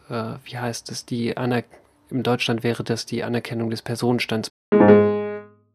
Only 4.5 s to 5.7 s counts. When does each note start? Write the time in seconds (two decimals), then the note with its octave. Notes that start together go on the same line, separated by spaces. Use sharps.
4.72 G#3
4.80 G#2
4.88 G#3